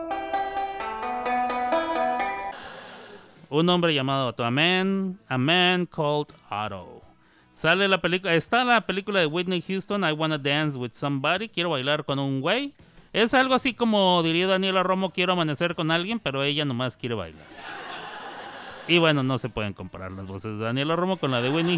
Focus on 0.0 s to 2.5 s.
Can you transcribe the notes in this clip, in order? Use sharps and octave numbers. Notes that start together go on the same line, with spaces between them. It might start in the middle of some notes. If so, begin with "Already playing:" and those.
Already playing: E4
G4
G4
G4
A3
B3
B3
B3
E4
B3
G3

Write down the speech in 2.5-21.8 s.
Un hombre llamado Otto, a man, a man called Otto. Sale la película, está la película de Whitney Houston, I Wanna Dance with Somebody, quiero bailar con un güey. Es algo así como diría Daniela Romo, quiero amanecer con alguien, pero ella nomás quiere bailar. Y bueno, no se pueden comparar las voces de Daniela Romo con la de Whitney